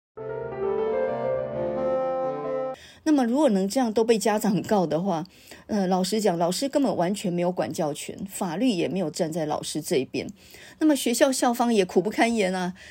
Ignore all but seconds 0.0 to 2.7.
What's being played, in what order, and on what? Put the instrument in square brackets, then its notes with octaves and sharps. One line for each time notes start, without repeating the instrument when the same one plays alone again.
[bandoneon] C3 [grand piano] A4
[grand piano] A#4
[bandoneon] D2
[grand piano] G4
[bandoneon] G3 [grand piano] A4
[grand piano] A4
[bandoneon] A#3
[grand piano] C5
[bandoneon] C3 [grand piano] D5
[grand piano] C5
[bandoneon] D2
[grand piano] D5
[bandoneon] F3
C4
F3
D3
[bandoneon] C4 [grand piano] E5